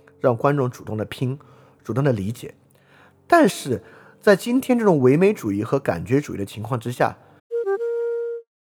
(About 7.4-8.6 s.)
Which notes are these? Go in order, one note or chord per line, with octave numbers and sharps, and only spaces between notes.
A#4
G4
A#4